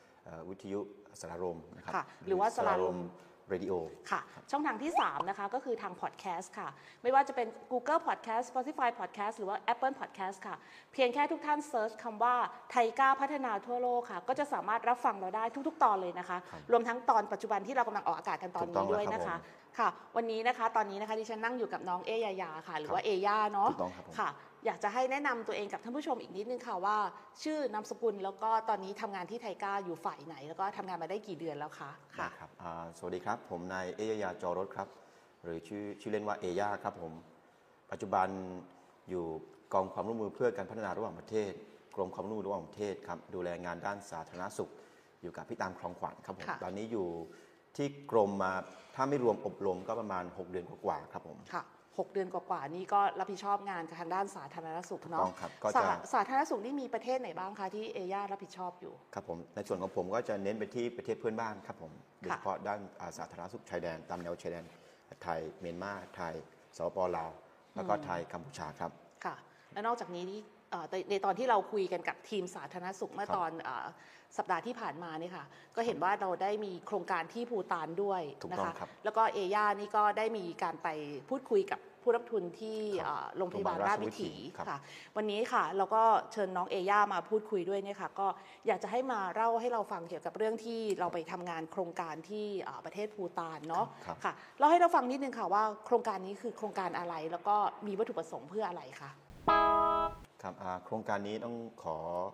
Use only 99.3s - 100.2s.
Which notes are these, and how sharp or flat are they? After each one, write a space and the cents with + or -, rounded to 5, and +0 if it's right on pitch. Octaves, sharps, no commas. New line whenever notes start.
G#3 +0 E4 +0 G#4 +0